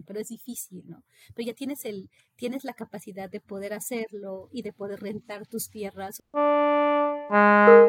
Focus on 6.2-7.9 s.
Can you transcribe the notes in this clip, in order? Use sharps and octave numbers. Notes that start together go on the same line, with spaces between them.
D4
G#3
A#4